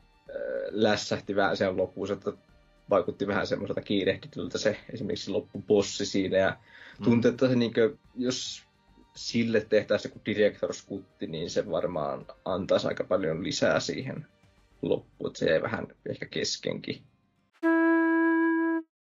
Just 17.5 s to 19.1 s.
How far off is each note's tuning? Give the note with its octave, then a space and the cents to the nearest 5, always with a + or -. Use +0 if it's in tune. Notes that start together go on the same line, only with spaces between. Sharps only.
E4 -5